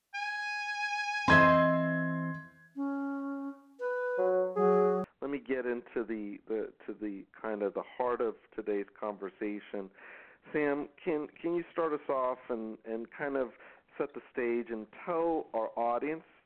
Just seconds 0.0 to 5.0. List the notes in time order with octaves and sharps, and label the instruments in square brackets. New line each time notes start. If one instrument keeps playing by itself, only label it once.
[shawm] G#5
[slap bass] E3 C4 [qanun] C5 D#5 E5 [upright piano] C6 G#6
[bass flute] C#4
B4
[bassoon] F#3
[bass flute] F#3 [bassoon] G#4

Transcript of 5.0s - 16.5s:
let me get into the, the to the kind of the heart of today's conversation. Sam, can can you start us off and and kind of set the stage and tell our audience,